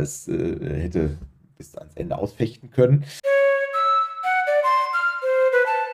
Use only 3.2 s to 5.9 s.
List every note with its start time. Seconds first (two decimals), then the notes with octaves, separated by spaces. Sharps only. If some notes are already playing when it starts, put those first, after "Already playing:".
3.25 C#5
3.73 E6
4.24 F#5
4.47 D5
4.64 C6
4.94 F6
5.23 C5
5.52 B4
5.66 A5